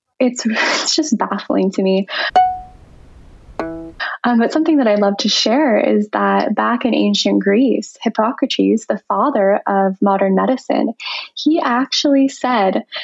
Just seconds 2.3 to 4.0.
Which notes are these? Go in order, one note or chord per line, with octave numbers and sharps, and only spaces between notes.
F#5
E3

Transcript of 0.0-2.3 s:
it's it's just baffling to me.